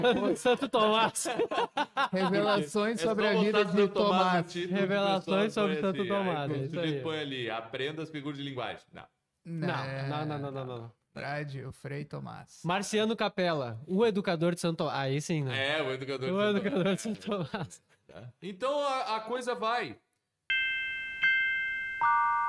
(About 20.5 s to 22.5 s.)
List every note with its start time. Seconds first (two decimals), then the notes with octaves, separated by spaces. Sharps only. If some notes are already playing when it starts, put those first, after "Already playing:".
Already playing: G6 C7 E7 G7
21.22 G6 C7 E7 G7
22.01 A#5 D6 F#6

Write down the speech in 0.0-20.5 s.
põe, põe. Santo Tomás. Revelações sobre a vida de Tomás. Revelações sobre Santo Tomás. Aí, é aí. põe ali, aprenda as figuras de linguagem. Não. Não, não, não, não, não. Frade, o Frei Tomás. Marciano Capela, o educador de Santo Tomás. Aí sim, né? É, o educador de, o Santo, educador Tomás. de Santo Tomás. Tá. Então a, a, coisa vai